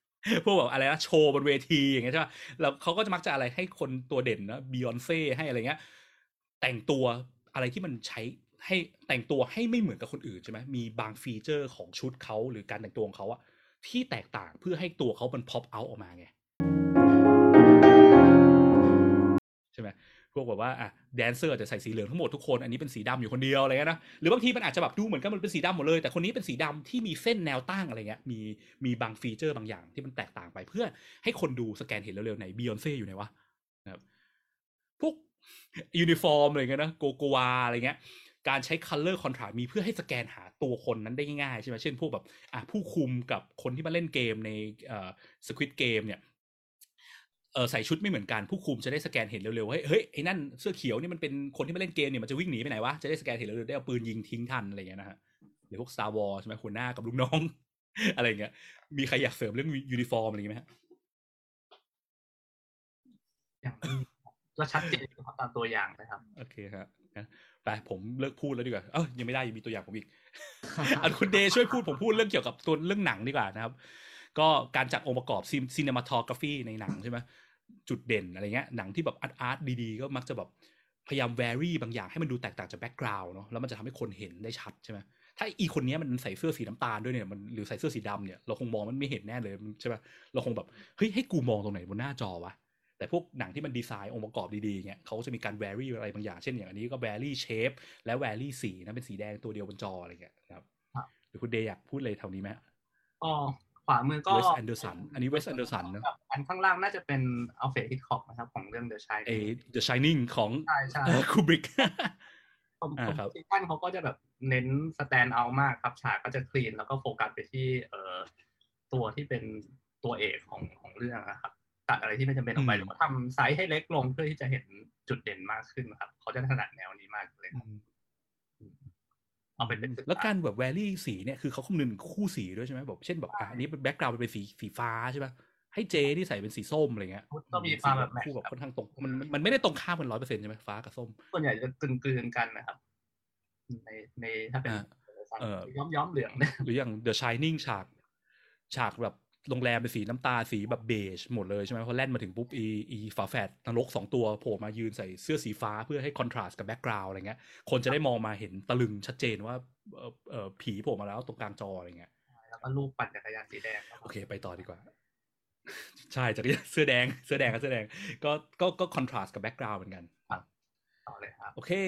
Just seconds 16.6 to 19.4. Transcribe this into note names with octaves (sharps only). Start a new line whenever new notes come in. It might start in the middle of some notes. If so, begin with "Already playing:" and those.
Already playing: F2 D#3 C#4
G#2 F3 C#4 F4
F4 G#4
A#2 F3 D#4 G4
D#4 G4
F2 C3 F3 C#4 F4
G2 F3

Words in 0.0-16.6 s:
พวกแบบอะไรนะโชว์บนเวทีอย่างเงี้ยใช่ป่ะแล้วเขาก็จะมักจะอะไรให้คนตัวเด่นนะบียอนเซ่ให้อะไรเงี้ยแต่งตัวอะไรที่มันใช้ให้แต่งตัวให้ไม่เหมือนกับคนอื่นใช่ไหมมีบางฟีเจอร์ของชุดเขาหรือการแต่งตัวของเขาอะ ที่แตกต่างเพื่อให้ตัวเขามัน pop out ออกมาไง